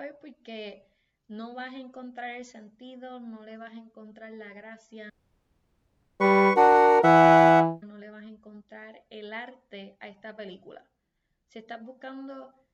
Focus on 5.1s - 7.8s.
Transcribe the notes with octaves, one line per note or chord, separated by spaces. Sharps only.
G3 B4 C#6
D4 F#4 A#4 F#5
E3 E5 F#5